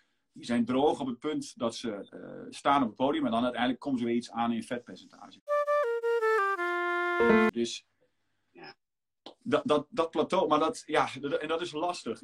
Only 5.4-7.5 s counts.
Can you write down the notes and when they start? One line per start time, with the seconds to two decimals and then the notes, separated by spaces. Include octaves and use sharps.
5.48 D5
5.66 D5
5.84 A#4
6.02 A#4
6.21 A4
6.38 G4
6.57 F4
7.20 A#3
7.29 A3